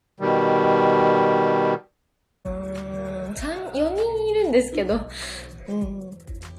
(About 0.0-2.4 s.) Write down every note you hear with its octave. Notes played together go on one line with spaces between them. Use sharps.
B2 D#3 G3